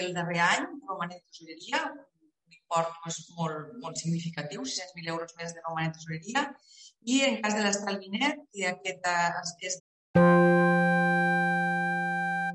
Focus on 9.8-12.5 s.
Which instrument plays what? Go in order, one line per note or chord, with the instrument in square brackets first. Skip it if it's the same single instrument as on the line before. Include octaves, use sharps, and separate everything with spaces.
[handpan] F3 C5 [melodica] G5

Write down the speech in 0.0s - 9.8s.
el darrer any, romanent tesoreria, un import molt, molt significatiu, 600.000 euros més de romanent tesoreria. I en cas de l'estalvi net, que aquest és